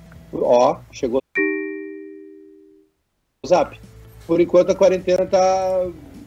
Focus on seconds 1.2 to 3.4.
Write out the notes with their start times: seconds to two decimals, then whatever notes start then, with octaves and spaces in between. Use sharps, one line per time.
1.35 D#4 G4 A#6 D7